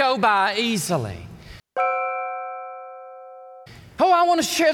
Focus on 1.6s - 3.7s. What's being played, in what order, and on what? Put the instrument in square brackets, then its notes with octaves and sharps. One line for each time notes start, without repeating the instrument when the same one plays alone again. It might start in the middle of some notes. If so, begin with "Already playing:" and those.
[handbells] C5 F#5 E6 D7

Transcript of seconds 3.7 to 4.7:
Oh, I want to share